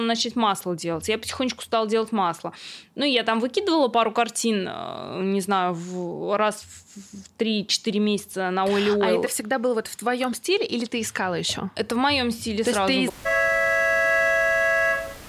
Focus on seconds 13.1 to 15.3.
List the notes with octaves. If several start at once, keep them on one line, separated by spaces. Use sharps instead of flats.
C#5 E5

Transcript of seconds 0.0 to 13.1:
начать масло делать. Я потихонечку стала делать масло. Ну, я там выкидывала пару картин, э, не знаю, в- раз в 3-4 месяца на Oily А это всегда было вот в твоем стиле или ты искала еще? Это в моем стиле То есть сразу ты было.